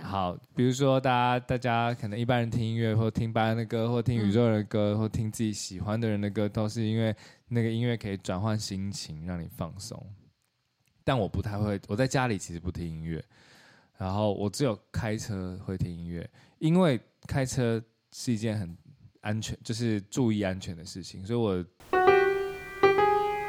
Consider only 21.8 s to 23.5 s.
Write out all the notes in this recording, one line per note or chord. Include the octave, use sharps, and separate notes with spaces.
F#4
G4
G4
G#4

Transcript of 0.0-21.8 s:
好，比如说大家大家可能一般人听音乐，或听白人的歌，或听宇宙人的歌，嗯、或听自己喜欢的人的歌，都是因为那个音乐可以转换心情，让你放松。但我不太会，我在家里其实不听音乐，然后我只有开车会听音乐，因为开车是一件很安全，就是注意安全的事情，所以我